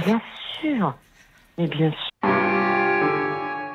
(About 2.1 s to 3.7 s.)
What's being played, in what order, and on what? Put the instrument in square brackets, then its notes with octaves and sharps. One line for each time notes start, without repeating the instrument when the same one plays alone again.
[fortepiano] G2 C3 [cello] F4 G4 [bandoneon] C#5 G#5
[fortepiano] D3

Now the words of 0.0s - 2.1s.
bien sûr. Mais bien